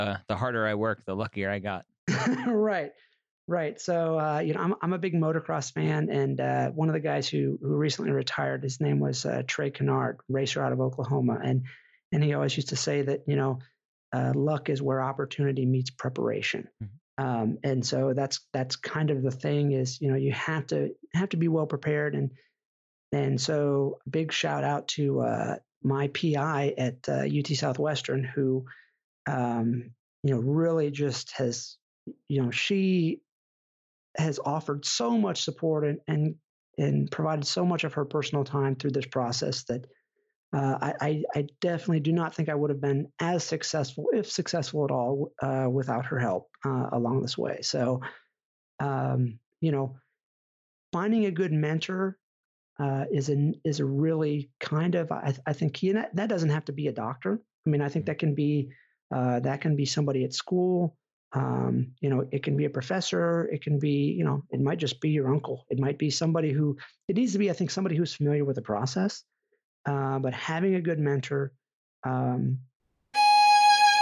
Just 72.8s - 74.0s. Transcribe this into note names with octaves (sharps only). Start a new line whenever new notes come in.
G#5